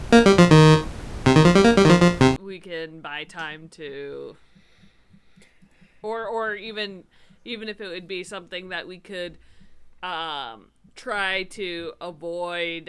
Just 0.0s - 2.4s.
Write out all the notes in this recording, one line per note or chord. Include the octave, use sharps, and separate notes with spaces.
A#3
G3
F3
D#3
C3
D#3
F3
G3
A#3
G3
D#3
F3
F3
C3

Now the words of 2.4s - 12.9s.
we can buy time to, or or even even if it would be something that we could um, try to avoid.